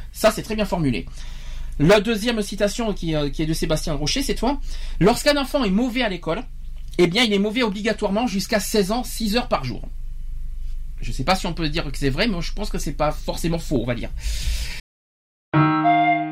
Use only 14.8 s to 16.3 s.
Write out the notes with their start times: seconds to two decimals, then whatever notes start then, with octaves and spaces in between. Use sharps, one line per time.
15.54 D#3 E6
15.83 F5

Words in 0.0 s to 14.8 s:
Ça c'est très bien formulé. La deuxième citation qui, euh, qui est de Sébastien Rocher cette fois. Lorsqu'un enfant est mauvais à l'école, eh bien, il est mauvais obligatoirement jusqu'à 16 ans, 6 heures par jour. Je sais pas si on peut dire que c'est vrai, mais je pense que c'est pas forcément faux, on va dire.